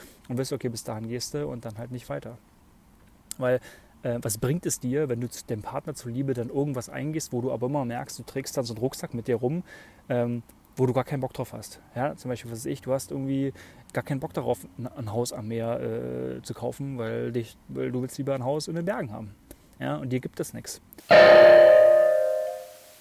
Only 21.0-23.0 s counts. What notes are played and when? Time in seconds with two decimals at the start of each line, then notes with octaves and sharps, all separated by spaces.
21.11 C5 D5 D#5 F5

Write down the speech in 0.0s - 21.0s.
und wirst, okay, bis dahin gehst du und dann halt nicht weiter. Weil äh, was bringt es dir, wenn du dem Partner zuliebe dann irgendwas eingehst, wo du aber immer merkst, du trägst dann so einen Rucksack mit dir rum, ähm, wo du gar keinen Bock drauf hast. Ja, zum Beispiel, was weiß ich, du hast irgendwie gar keinen Bock darauf, ein Haus am Meer äh, zu kaufen, weil, dich, weil du willst lieber ein Haus in den Bergen haben. Ja, und dir gibt es nichts,